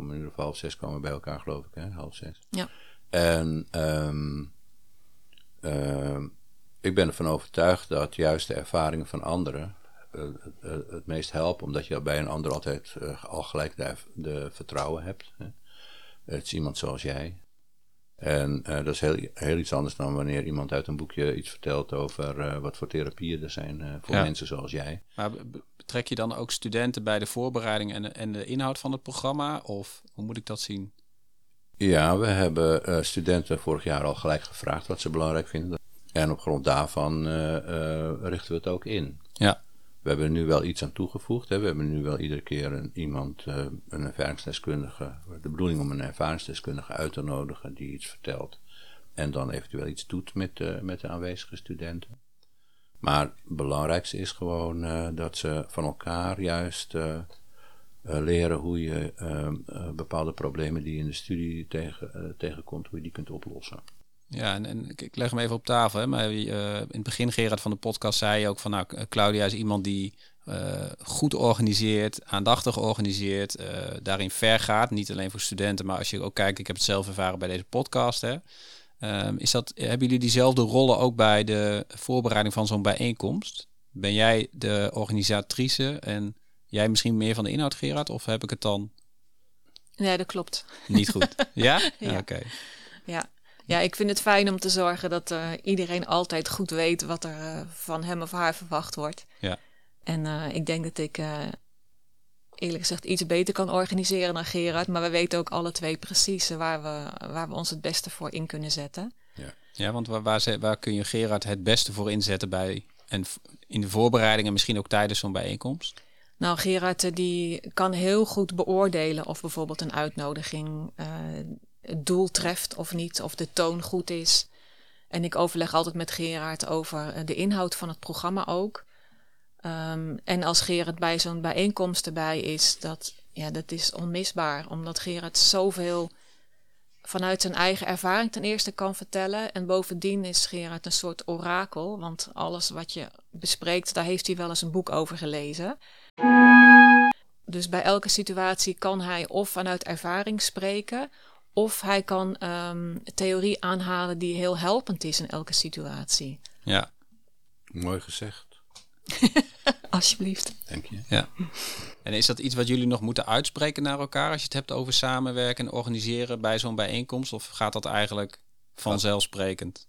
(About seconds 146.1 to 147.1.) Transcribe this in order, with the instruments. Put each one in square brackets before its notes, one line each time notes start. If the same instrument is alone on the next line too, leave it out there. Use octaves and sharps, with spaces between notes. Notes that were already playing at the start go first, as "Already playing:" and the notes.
[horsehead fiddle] B3 [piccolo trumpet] G#5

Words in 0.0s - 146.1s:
Om in ieder geval half zes komen we bij elkaar, geloof ik, hè? half zes. Ja. En um, uh, ik ben ervan overtuigd dat juist de ervaringen van anderen uh, het, het meest helpen, omdat je bij een ander altijd uh, al gelijk de, de vertrouwen hebt. Hè? Het is iemand zoals jij. En uh, dat is heel, heel iets anders dan wanneer iemand uit een boekje iets vertelt over uh, wat voor therapieën er zijn uh, voor ja. mensen zoals jij. Maar betrek je dan ook studenten bij de voorbereiding en, en de inhoud van het programma? Of hoe moet ik dat zien? Ja, we hebben studenten vorig jaar al gelijk gevraagd wat ze belangrijk vinden. En op grond daarvan richten we het ook in. Ja. We hebben er nu wel iets aan toegevoegd. Hè. We hebben nu wel iedere keer een, iemand, uh, een ervaringsdeskundige, de bedoeling om een ervaringsdeskundige uit te nodigen die iets vertelt. En dan eventueel iets doet met, uh, met de aanwezige studenten. Maar het belangrijkste is gewoon uh, dat ze van elkaar juist leren hoe je bepaalde problemen die in de studie tegen, tegenkomt, hoe je die kunt oplossen. Ja, en, en, ik leg hem even op tafel. Hè. Maar uh, in het begin, Gerard, van de podcast zei je ook van... nou, Claudia is iemand die uh, goed organiseert, aandachtig organiseert... Uh, daarin ver gaat. Niet alleen voor studenten, maar als je ook kijkt... ik heb het zelf ervaren bij deze podcast. Hè. Um, is dat, hebben jullie diezelfde rollen ook bij de voorbereiding van zo'n bijeenkomst? Ben jij de organisatrice en jij misschien meer van de inhoud, Gerard? Of heb ik het dan... Nee, dat klopt. Niet goed. ja? ja. Oké. Okay. Ja, ja, ik vind het fijn om te zorgen dat uh, iedereen altijd goed weet wat er uh, van hem of haar verwacht wordt. Ja. En uh, ik denk dat ik eerlijk gezegd iets beter kan organiseren dan Gerard. Maar we weten ook alle twee precies waar we, waar we ons het beste voor in kunnen zetten. Ja, ja want waar, waar, waar kun je Gerard het beste voor inzetten bij en in de voorbereiding en misschien ook tijdens zo'n bijeenkomst? Nou, Gerard die kan heel goed beoordelen of bijvoorbeeld een uitnodiging het doel treft of niet, of de toon goed is. En ik overleg altijd met Gerard over eh, de inhoud van het programma ook. Um, en als Gerard bij zo'n bijeenkomst erbij is, dat, ja, dat is onmisbaar. Omdat Gerard zoveel vanuit zijn eigen ervaring ten eerste kan vertellen. En bovendien is Gerard een soort orakel. Want alles wat je bespreekt, daar heeft hij wel eens een boek over gelezen.